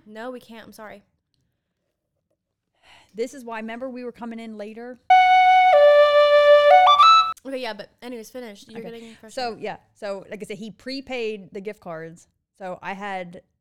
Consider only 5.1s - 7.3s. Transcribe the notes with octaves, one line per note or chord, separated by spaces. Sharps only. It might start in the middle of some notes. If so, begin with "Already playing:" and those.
Already playing: F#5
D5
F#5
D6
D6
E6